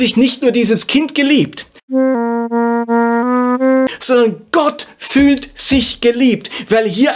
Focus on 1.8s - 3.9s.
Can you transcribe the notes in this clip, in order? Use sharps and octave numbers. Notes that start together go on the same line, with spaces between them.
C4
A#3
A#3
A#3
B3
C4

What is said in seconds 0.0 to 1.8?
sich nicht nur dieses Kind geliebt,